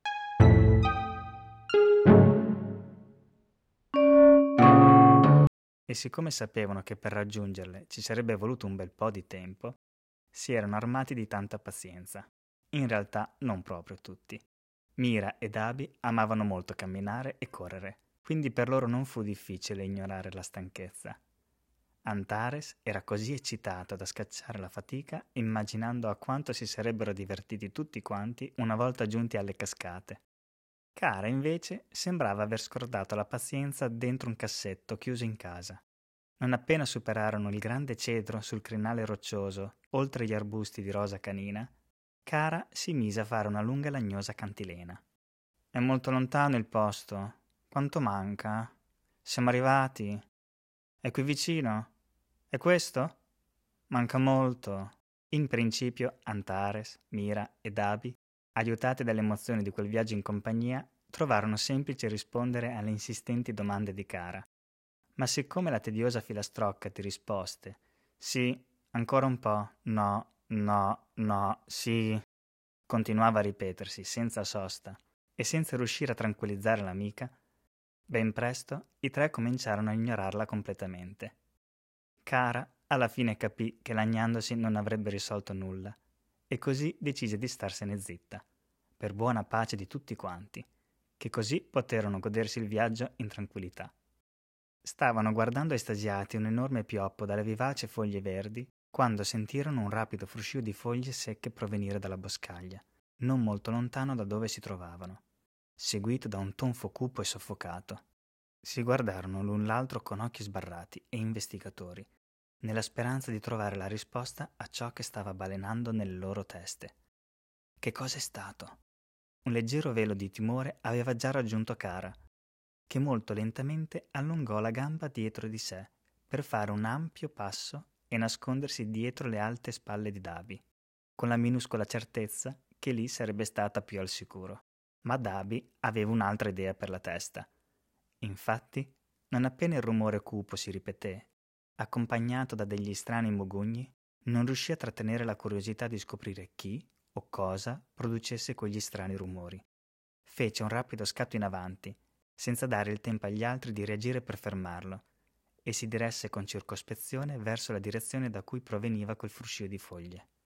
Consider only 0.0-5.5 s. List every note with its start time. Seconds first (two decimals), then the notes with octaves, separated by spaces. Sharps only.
0.05 G#5
0.40 C2 F2 A2 A4 B6
0.83 G5 D#6
1.69 G#4 F6
2.06 G#2 C#3 F#3 G#3 A3
3.94 C#4 D5
4.58 A#2 C#3 F#5 C#6
5.23 D2